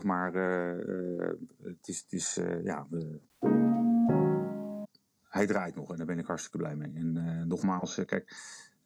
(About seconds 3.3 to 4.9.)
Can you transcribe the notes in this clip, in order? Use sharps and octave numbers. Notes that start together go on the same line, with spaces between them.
C#3 G#3 A#3 D#4
A#3
D#3 F#3 G#3 C#4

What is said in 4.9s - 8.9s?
hij draait nog en daar ben ik hartstikke blij mee. En nogmaals, kijk,